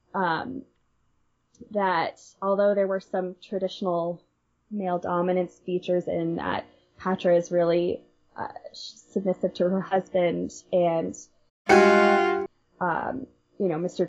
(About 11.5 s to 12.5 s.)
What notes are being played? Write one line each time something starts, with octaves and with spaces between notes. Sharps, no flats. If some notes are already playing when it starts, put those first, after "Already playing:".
G2 G#3 F4 F#4 G5 G#5 C#7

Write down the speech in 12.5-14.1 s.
um, you know, Mr.